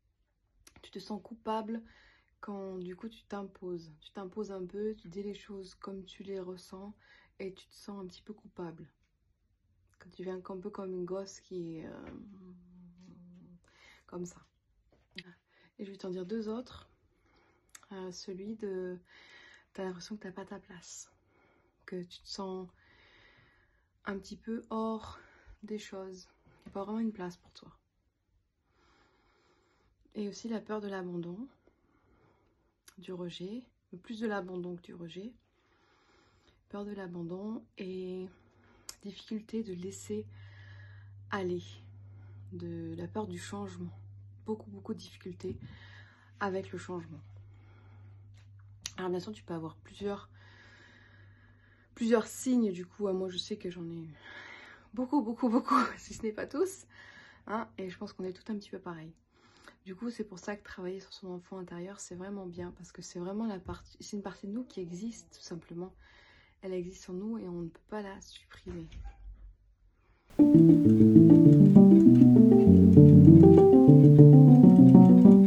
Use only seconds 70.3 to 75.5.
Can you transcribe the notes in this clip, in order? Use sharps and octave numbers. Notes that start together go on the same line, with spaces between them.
D4
E3
D4
A2
A2
E3
D4
D3
G3
G3
E4
B2
B2
A3
G4
F#2
A3
D3
F#2
E3
G4
G4
C4
D3
D3
D3
C4
B3
F#3
C3
F#3
B3
G3